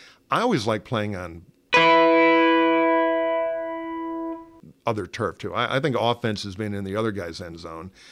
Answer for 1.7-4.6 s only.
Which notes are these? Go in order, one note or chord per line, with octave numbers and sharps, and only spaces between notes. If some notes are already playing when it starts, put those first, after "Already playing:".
E4 B4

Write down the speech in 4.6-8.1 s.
other turf too. I, I think offense has been in the other guy's end zone.